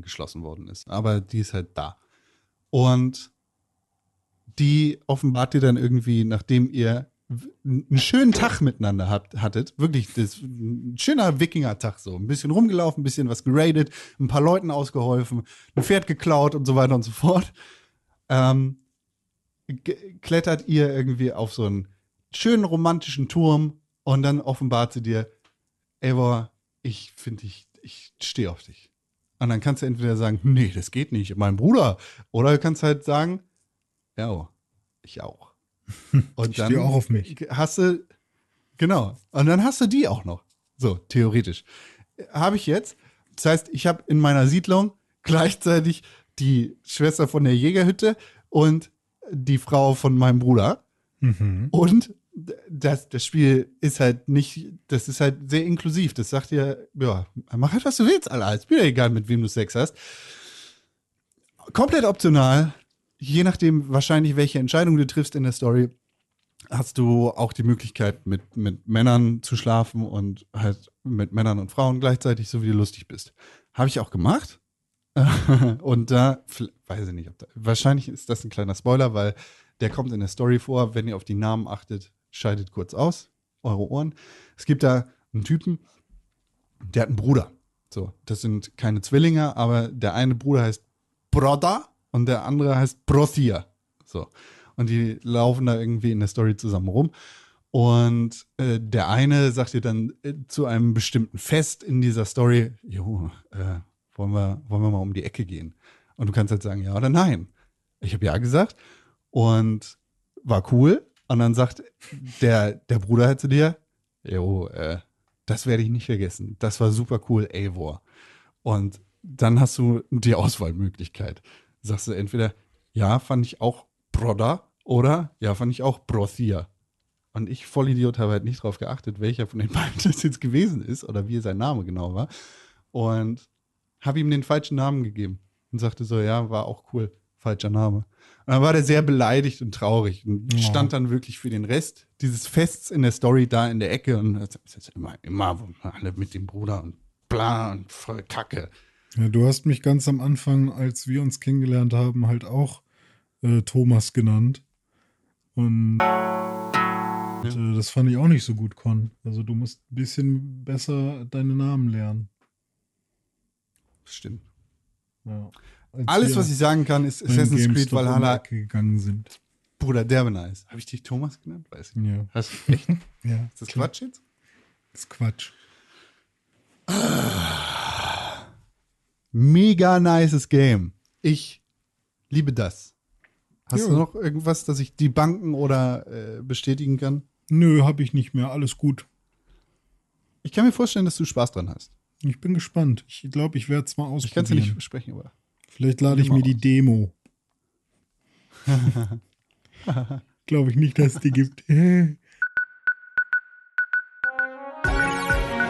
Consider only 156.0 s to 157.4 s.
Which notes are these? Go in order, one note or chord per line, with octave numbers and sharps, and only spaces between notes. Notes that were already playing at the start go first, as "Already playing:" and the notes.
Already playing: A2 F#3 A3 C#5 F#5
A2 F#3